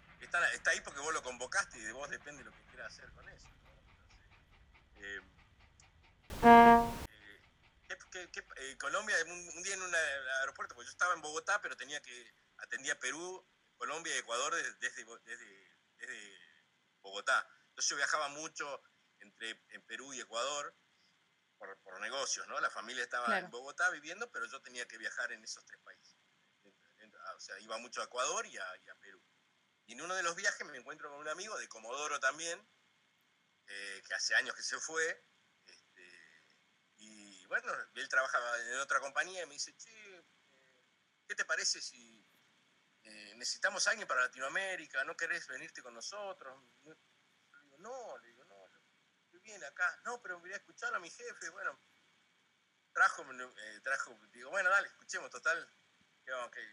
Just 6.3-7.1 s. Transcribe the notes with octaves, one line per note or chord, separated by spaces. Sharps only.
A#3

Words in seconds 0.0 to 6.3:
está, está ahí porque vos lo convocaste y de vos depende lo que quieras hacer con eso. Eh,